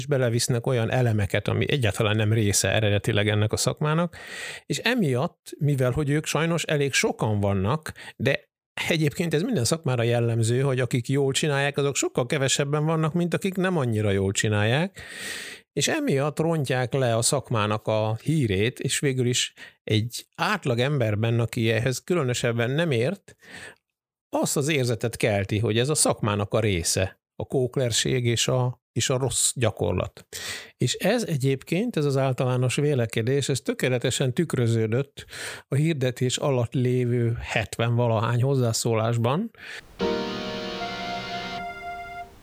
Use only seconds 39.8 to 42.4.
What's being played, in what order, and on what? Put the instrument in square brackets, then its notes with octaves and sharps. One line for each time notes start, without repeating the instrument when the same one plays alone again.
[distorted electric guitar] F#3 B3 [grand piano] G3 A#3 [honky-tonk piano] D#4 F4 A#4
[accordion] F5